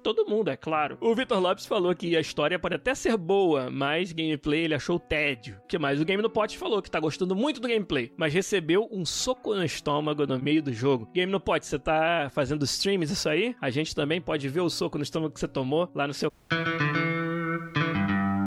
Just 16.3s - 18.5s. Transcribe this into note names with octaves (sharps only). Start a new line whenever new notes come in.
E3
E3
D3
E3
D3
E3
G2
G2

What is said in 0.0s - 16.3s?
todo mundo, é claro. O Vitor Lopes falou que a história pode até ser boa, mas gameplay ele achou tédio. Que mais? O Game no Pot falou que tá gostando gostando muito do gameplay, mas recebeu um soco no estômago no meio do jogo. Game no Pot, você tá fazendo streams isso aí? A gente também pode ver o soco no estômago que você tomou lá no seu